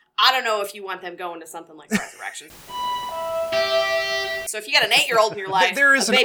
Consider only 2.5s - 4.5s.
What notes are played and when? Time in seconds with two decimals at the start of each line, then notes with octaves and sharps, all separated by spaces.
2.70 B5
3.14 E5
3.53 G4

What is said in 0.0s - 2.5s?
I don't know if you want them going to something like Resurrection.